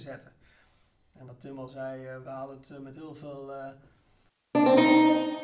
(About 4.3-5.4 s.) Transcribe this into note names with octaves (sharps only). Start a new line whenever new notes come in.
D4
C4
D#4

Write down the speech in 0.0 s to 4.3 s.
zetten. En wat Tim al zei, eh, we halen het eh, met heel veel eh,